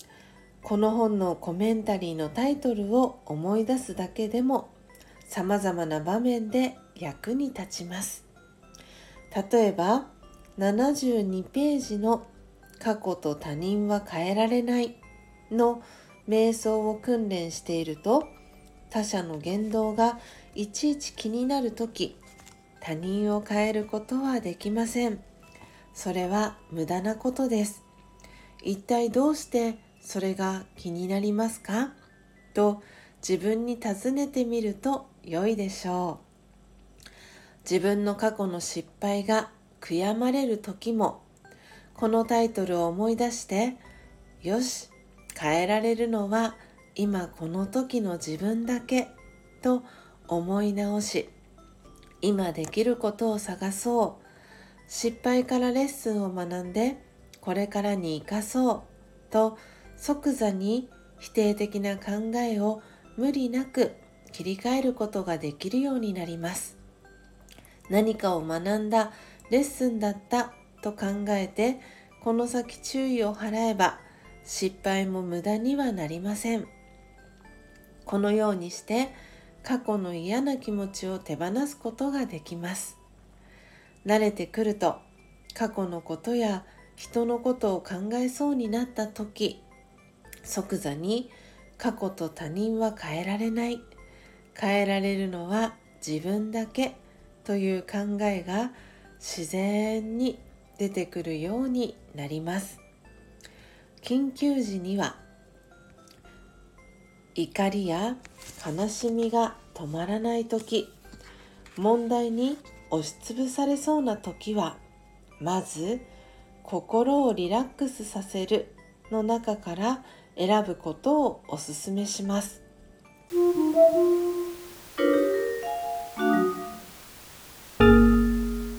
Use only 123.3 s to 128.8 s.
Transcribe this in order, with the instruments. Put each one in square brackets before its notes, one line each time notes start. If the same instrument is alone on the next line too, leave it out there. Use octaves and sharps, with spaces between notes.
[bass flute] F4
D#4
E5
F4
[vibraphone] D4 D#4 F4 A#4 B4 C#5
G4
A#4
F5 G#5
A3 D4 F#4 F5
F#3 D#6
[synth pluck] G1 A#3 G#4 D#6 F6 A6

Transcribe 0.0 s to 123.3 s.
この本のコメンタリーのタイトルを思い出すだけでも様々な場面で役に立ちます。例えば 72ページの 過去と他人は変えられない。の瞑想を訓練していると他者の言動がいちいち気になるとき他人を変えることはできません。それは無駄なことです。一体どうしてそれが気になりますか？と自分に尋ねてみると良いでしょう。自分の過去の失敗が悔やまれる時もこのタイトルを思い出してよし変えられるのは今この時の自分だけと思い直し今できることを探そう失敗からレッスンを学んでこれからに生かそうと即座に否定的な考えを無理なく切り替えることができるようになります。何かを学んだレッスンだったと考えてこの先注意を払えば失敗も無駄にはなりません。このようにして過去の嫌な気持ちを手放すことができます。慣れてくると過去のことや人のことを考えそうになった時即座に過去と他人は変えられない。変えられるのは自分だけという考えが自然に出てくるようになります。緊急時には怒りや悲しみが止まらない時問題に押しつぶされそうな時はまず心をリラックスさせるの中から選ぶことをお勧めします。